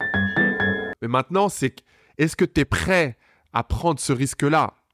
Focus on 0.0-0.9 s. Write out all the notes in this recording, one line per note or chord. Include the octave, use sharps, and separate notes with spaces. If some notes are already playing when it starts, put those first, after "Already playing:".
A6
G2 G#6
E3 G3 B3 A6
G2 G#6